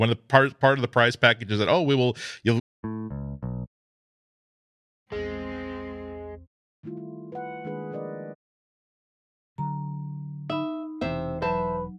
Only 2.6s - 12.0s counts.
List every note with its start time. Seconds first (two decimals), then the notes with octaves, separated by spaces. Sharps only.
2.84 A2
3.10 C#2
3.43 B1
5.12 A#1 E2 G#3 C4 G#4
6.83 D#3 G3 A3 E4 F4
6.97 F4
7.32 B4 F#5
7.64 D#3 G#3 A#3 D4 G#4 B4
7.91 F3 D4 A#4 B4 D5 D#5
9.58 D3 F#3 A#5
10.50 D#4 E5 B5
11.01 E1 C3 E3 C5 E5
11.42 F#3 B4 C5 E5 A5